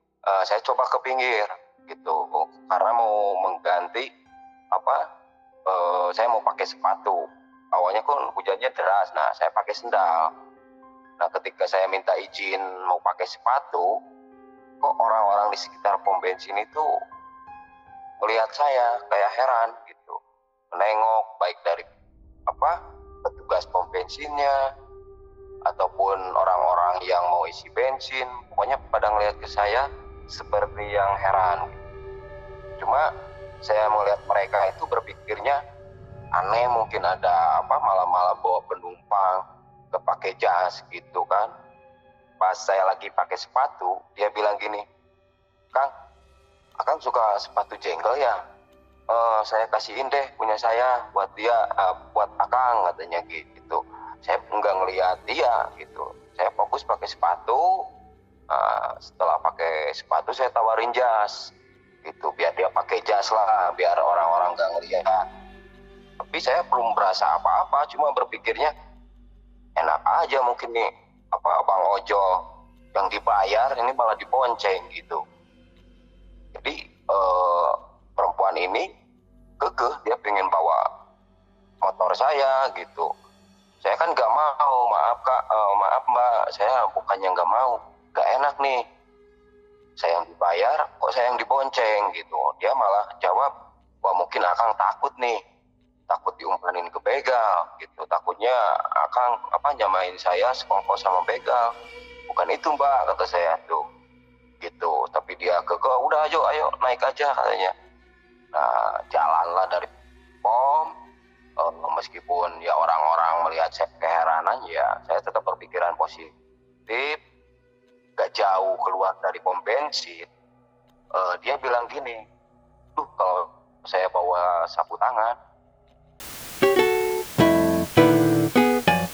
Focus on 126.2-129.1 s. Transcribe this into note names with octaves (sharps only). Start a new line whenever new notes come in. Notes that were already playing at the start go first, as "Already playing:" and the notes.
G4 C#5
F#4 A4
C2 F2 A3 E4
D2 A#2 D3 D#3 E4 B4
B3 G#4
F#2 F3 D5 G#5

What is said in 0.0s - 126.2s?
uh, saya coba ke pinggir, gitu, karena mau mengganti apa? Uh, saya mau pakai sepatu. Awalnya kan hujannya deras nah saya pakai sendal. Nah ketika saya minta izin mau pakai sepatu kok orang-orang di sekitar pom bensin itu melihat saya? Kayak heran gitu. Menengok baik dari apa petugas pom bensinnya ataupun orang-orang yang mau isi bensin. Pokoknya pada ngelihat ke saya seperti yang heran. Cuma saya melihat mereka itu berpikirnya aneh mungkin ada apa malam-malam bawa penumpang ke pakai jas gitu kan. Pas saya lagi pakai sepatu dia bilang gini Kang Akang suka sepatu jengkel ya? Uh, saya kasihin deh punya saya buat dia uh, buat akang katanya gitu. Saya enggak ngelihat dia gitu. Saya fokus pakai sepatu uh, setelah pakai sepatu saya tawarin jas. Gitu biar dia pakai jas lah biar orang-orang nggak ngelihat tapi saya belum berasa apa-apa cuma berpikirnya enak aja mungkin nih apa bang Ojo yang dibayar ini malah dibonceng gitu. Jadi uh, perempuan ini kekeh dia pengen bawa motor saya gitu. Saya kan nggak mau maaf kak uh, maaf mbak saya bukannya nggak mau enak nih. Saya yang dibayar kok saya yang dibonceng gitu. Dia malah jawab wah mungkin akang takut nih. Takut diumpanin ke begal gitu. Takutnya akang apa nyamain saya sekongkol sama begal. Bukan itu mbak kata saya. Tuh gitu. Tapi dia ke udah ayo ayo naik aja katanya. Nah jalanlah dari pom uh, meskipun ya orang-orang melihat saya keheranan ya saya tetap berpikiran positif gak jauh keluar dari pom bensin uh, dia bilang gini tuh kalau saya bawa sapu tangan